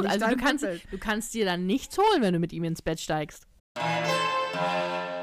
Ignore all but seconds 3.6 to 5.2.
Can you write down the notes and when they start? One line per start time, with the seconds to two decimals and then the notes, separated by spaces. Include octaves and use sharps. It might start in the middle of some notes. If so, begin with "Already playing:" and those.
3.76 A#2 E3
4.04 A4 C5
4.53 F2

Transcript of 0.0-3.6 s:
nicht also du kannst, Blutbild. du kannst dir dann nichts holen, wenn du mit ihm ins Bett steigst.